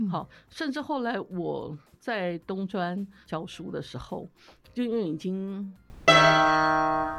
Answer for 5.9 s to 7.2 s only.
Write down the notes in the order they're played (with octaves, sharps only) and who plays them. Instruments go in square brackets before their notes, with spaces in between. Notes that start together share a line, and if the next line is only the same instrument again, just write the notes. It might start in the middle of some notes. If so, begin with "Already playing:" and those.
[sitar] D#3 E5